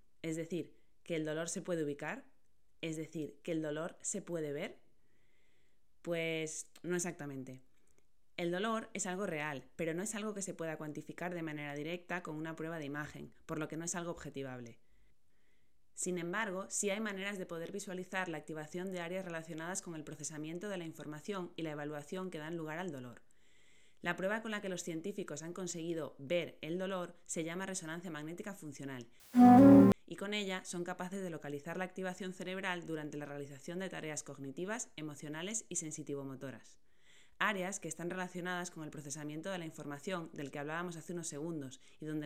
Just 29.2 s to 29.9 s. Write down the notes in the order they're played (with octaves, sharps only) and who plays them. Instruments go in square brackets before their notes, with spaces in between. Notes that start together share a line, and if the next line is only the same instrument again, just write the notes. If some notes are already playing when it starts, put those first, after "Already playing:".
[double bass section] A#2 G3 C4 [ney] B3
[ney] C#4